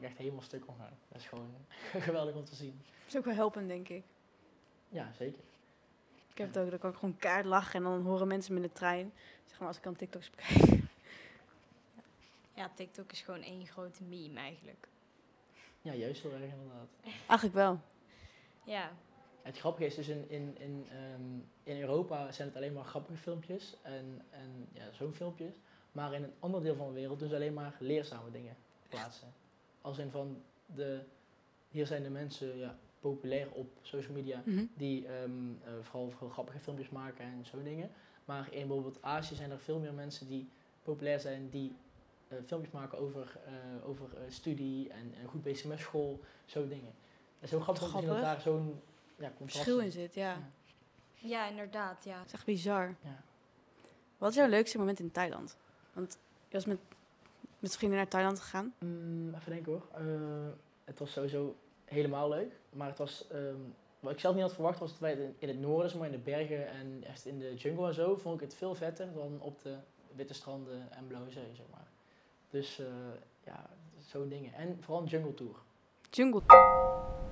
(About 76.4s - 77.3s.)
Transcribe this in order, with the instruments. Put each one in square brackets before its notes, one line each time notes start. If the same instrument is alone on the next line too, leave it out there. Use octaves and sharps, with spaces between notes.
[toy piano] C5 F5 F#5 G#5 A#5 D#6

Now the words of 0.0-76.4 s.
ik echt helemaal stuk om gaan. Dat is gewoon geweldig om te zien. Dat is ook wel helpend, denk ik. Ja, zeker. Ik heb het ook, dan kan ik gewoon kaart lachen en dan horen mensen me in de trein. Zeg maar, als ik dan TikToks bekijk. Ja, TikTok is gewoon één grote meme eigenlijk. Ja, juist heel erg inderdaad. Eigenlijk wel. Ja, Het grappige is dus in, in, in, ehm, in Europa zijn het alleen maar grappige filmpjes en, en ja, zo'n filmpjes. Maar in een ander deel van de wereld dus alleen maar leerzame dingen plaatsen. Als in van, de, hier zijn de mensen ja, populair op social media Mhm. die ehm, eh, vooral veel grappige filmpjes maken en zo dingen. Maar in bijvoorbeeld Azië zijn er veel meer mensen die populair zijn, die eh, filmpjes maken over, eh, over eh, studie en, en goed bezig met school, zo dingen. Het is heel grappig zien dat Grappig. daar zo'n ja, contrast Verschil in zit, ja. Ja. Ja, inderdaad, ja. Dat is echt bizar. Ja. Wat is jouw leukste moment in Thailand? Want je was met, met vrienden naar Thailand gegaan. Mm, even denken hoor. Eh, het was sowieso helemaal leuk. Maar het was, ehm, wat ik zelf niet had verwacht, was dat wij in- in het noorden, zeg maar in de bergen en echt in de jungle en zo, vond ik het veel vetter dan op de witte stranden en blauwe zee, zeg maar. Dus eh, ja, zo'n dingen. En vooral een jungle tour. Jungle